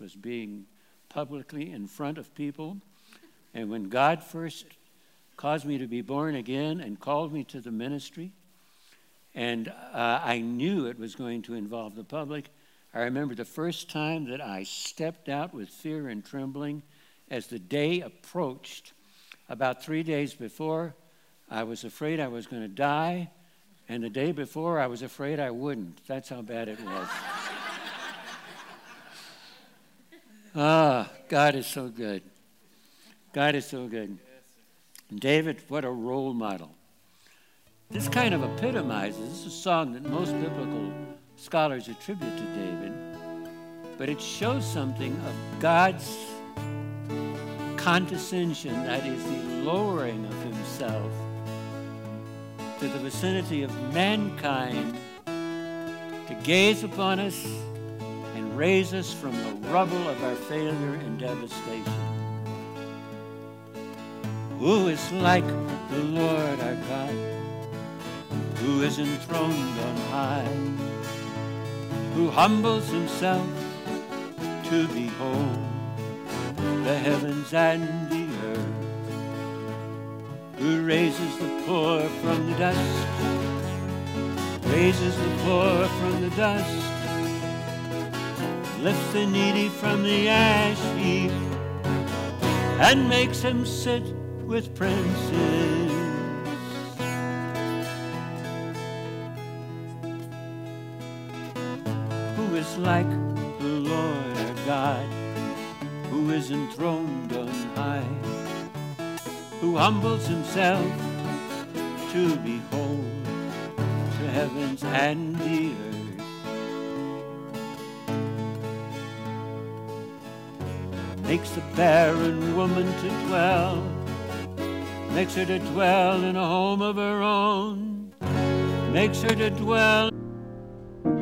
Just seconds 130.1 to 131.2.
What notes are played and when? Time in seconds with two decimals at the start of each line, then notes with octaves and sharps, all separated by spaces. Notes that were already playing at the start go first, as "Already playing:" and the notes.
Already playing: A#2 G3 C4 D#4
131.05 D#3 A#3 D#4